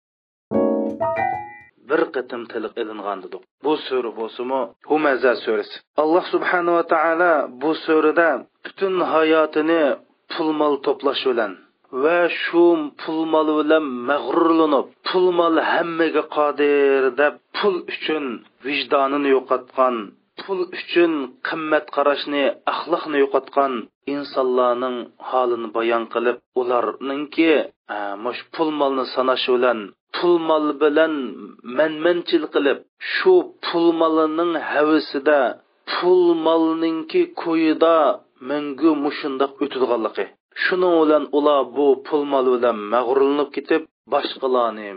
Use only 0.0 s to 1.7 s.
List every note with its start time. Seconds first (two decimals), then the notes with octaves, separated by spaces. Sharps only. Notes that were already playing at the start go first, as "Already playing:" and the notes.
0.51 A3 A#3 C#4 D#4 F#4 C#5
1.00 E5 A#5 D#6
1.16 F#5 G5 A#6 B6 D7
1.33 G#5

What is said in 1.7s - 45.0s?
bir qitim tiliq ilingandidik bu sura bo'lsimi humaza surasi alloh subhanava taolo bu surada butun hayotini pul mol to'plash bilan va shu pul mol bilan mag'rurlanib pul mol hammaga qodir deb pul uchun vijdonini yo'qotgan pul uchun qimmat qarashni axloqni yo'qotgan insonlarning holini bayon qilib ularningki mush pul molni sanash bilan pul mol bilan manmanchil qilib shu pul molining havisida pul molninki ko'yida mangu mushundoq o'tadiganligi. Shuning bilan ular bu pul mol bilan mag'rurlanib ketib boshqalarni